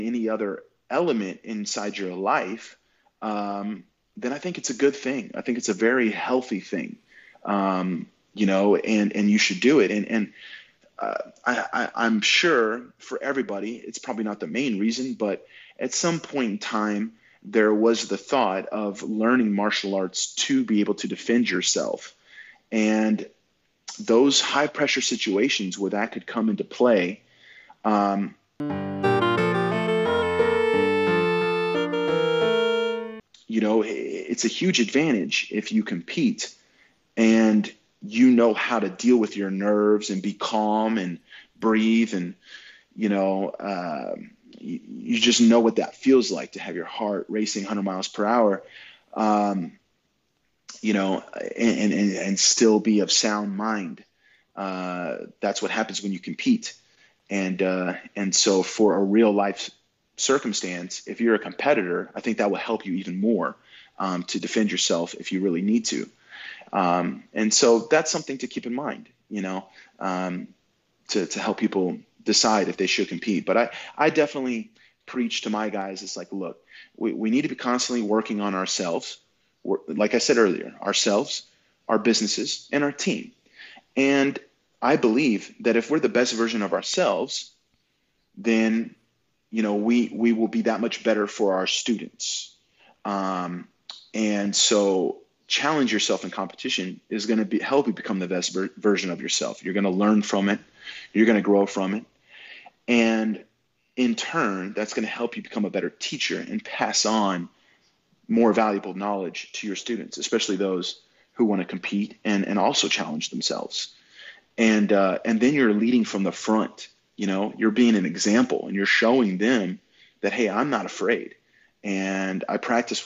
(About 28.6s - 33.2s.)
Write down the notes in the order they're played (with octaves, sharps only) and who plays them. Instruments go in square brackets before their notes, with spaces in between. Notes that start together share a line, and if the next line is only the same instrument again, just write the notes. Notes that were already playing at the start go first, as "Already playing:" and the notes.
Already playing: [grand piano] D3
G2
[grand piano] A#2 [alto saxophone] G4
[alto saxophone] F4
[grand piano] F3 [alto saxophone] A4
[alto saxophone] G4
[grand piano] A3 [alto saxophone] A4
[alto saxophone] A4
[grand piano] F2 [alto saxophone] A#4
[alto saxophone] A4
[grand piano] A#3
G2
F3
F3
[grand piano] D4 [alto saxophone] A#4
[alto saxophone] A#4
[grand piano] E3
A3